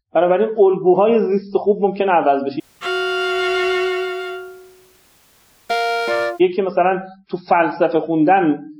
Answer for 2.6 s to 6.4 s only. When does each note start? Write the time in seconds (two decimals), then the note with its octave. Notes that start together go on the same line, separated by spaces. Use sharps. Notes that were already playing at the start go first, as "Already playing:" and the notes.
2.82 F#4 F5
5.70 A#4 F5
6.07 F4 D5